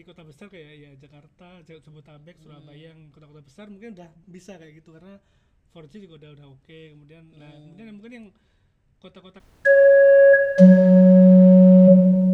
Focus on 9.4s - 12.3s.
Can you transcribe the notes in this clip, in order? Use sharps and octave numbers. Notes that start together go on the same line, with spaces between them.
C#5
F#3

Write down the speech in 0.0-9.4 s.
di kota besar kayak ya Jakarta, Jabodetabek, Surabaya yang kota-kota besar mungkin udah bisa kayak gitu karena 4G juga udah udah oke kemudian nah kemudian yang mungkin yang kota-kota